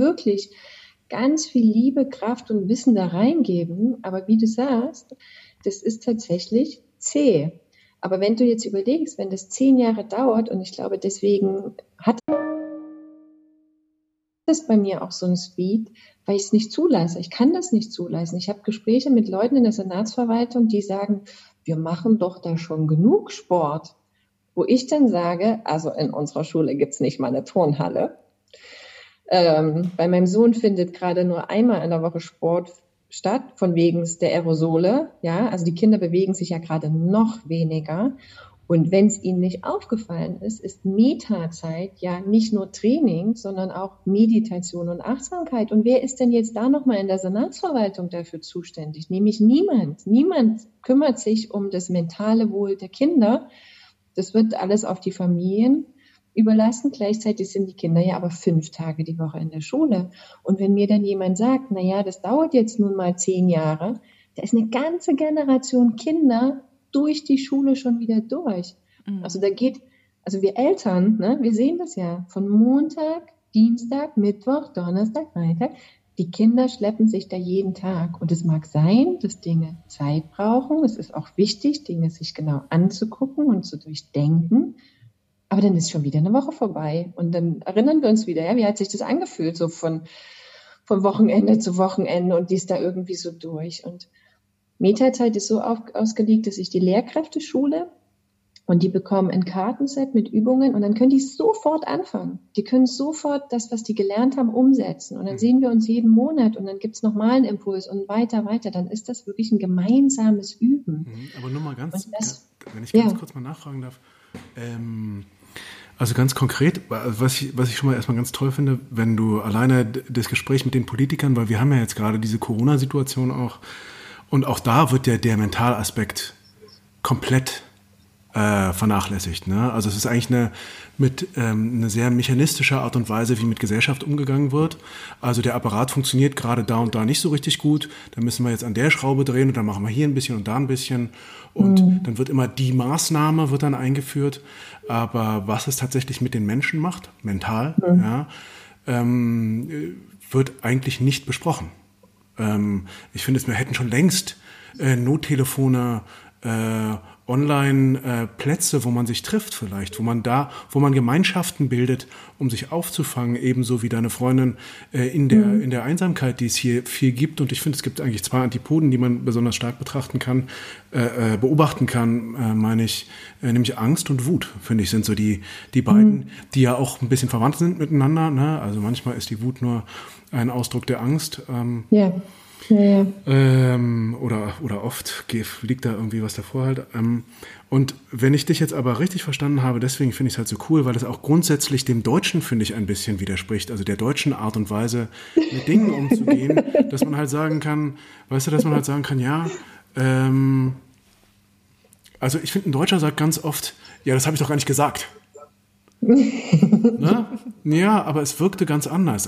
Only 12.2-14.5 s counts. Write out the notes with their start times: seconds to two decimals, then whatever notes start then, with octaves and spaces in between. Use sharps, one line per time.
12.28 D#4 D5